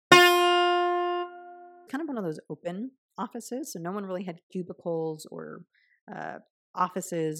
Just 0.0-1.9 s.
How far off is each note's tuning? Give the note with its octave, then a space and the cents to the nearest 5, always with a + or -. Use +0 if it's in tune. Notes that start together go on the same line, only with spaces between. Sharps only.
F4 +20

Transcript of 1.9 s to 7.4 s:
kind of one of those open offices. So no one really had cubicles or uh, offices.